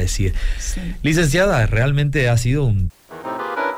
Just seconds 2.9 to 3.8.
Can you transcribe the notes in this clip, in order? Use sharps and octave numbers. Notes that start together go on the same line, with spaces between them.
E2 D#3 E3
A2 C3 C4 D#4
A#3 F4 G4 G#4 B4
C#4 D4 E4 A#4 B4